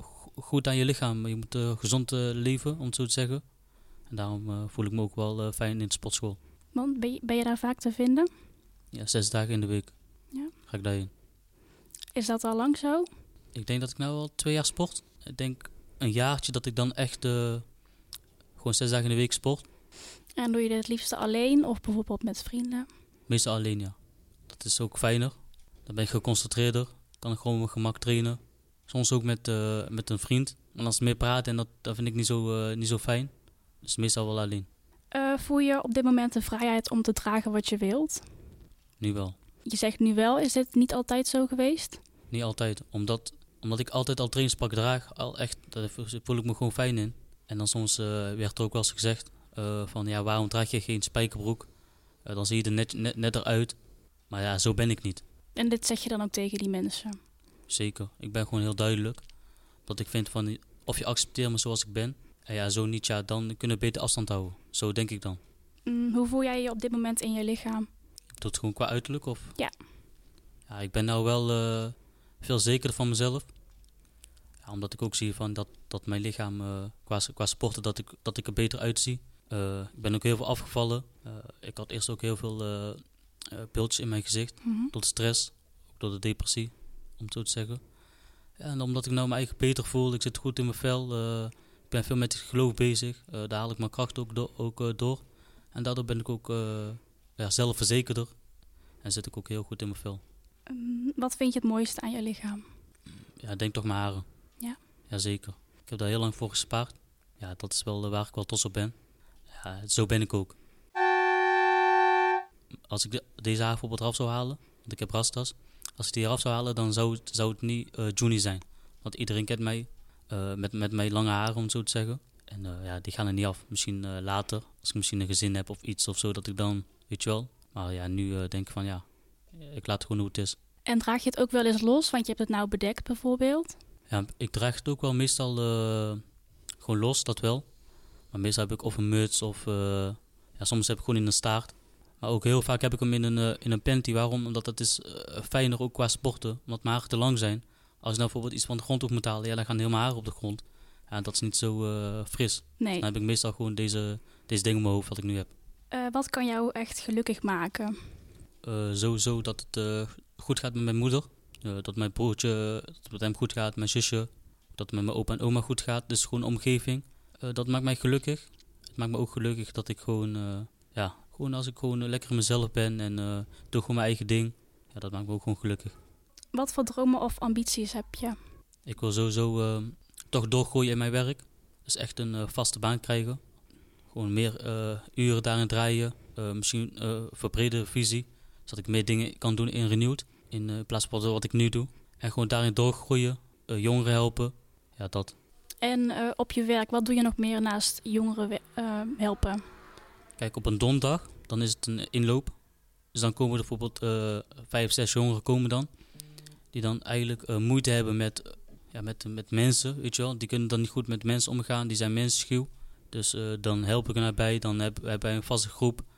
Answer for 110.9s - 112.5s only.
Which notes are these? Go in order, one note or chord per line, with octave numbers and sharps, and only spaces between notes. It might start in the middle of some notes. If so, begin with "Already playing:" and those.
F#4 G5 A5